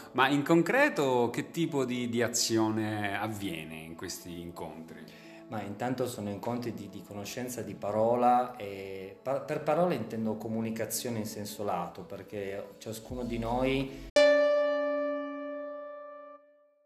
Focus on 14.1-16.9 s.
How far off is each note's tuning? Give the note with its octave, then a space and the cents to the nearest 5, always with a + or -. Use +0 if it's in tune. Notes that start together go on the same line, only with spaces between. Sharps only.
C#4 +20 D5 +0